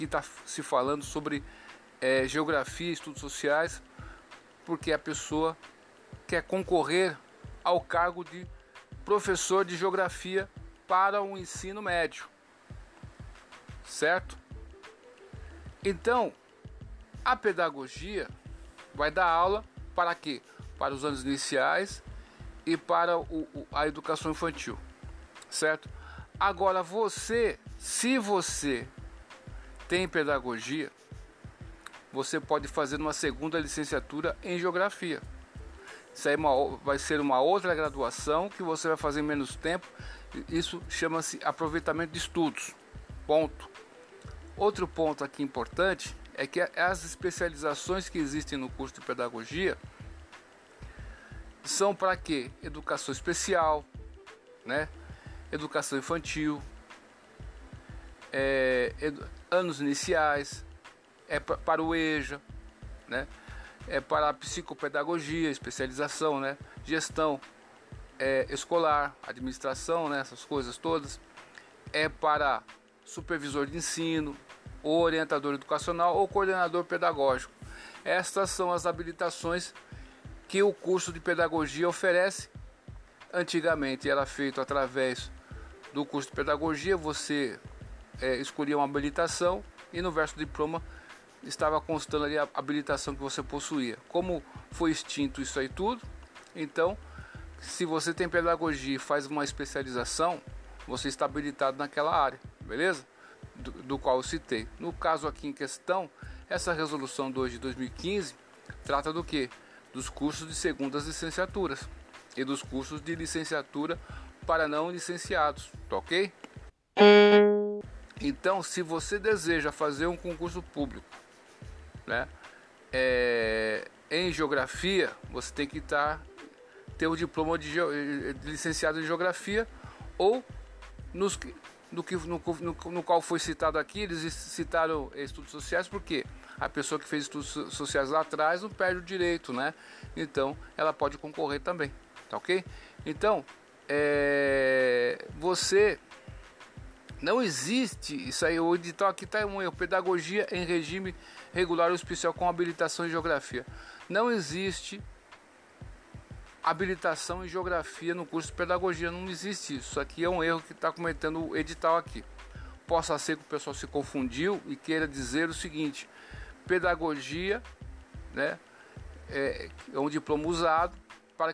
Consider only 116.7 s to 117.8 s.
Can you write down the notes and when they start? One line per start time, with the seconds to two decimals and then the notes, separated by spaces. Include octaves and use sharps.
116.97 G#3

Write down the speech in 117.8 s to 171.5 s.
Então, se você deseja fazer um concurso público, né? É, em geografia, você tem que estar tá, ter o diploma de, de, licenciado em geografia ou nos do que no, no, no, qual foi citado aqui, eles citaram estudos sociais porque a pessoa que fez estudos sociais lá atrás não perde o direito, né? Então ela pode concorrer também, tá ok? Então é, você não existe isso aí, o edital aqui está um erro, pedagogia em regime regular ou especial com habilitação em geografia. Não existe habilitação em geografia no curso de pedagogia. Não existe isso. Isso aqui é um erro que está cometendo o edital aqui. Possa ser que o pessoal se confundiu e queira dizer o seguinte: pedagogia, né, é, é um diploma usado para